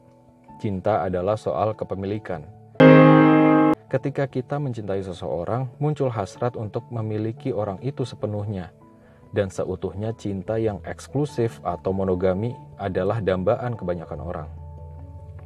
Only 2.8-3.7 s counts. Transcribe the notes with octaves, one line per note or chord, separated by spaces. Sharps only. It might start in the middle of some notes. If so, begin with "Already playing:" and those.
Already playing: D#3 C4 D#4 G#4 C5